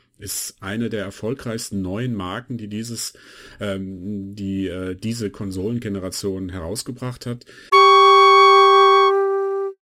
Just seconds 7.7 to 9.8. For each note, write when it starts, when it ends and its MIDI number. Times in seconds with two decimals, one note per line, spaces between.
7.72 9.67 67
7.72 9.08 85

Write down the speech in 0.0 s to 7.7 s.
ist eine der erfolgreichsten neuen Marken, die dieses, ähm, die äh, diese Konsolengeneration herausgebracht hat.